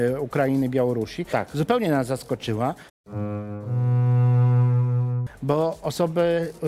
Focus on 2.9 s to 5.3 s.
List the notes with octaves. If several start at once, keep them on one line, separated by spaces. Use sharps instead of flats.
G#2
B2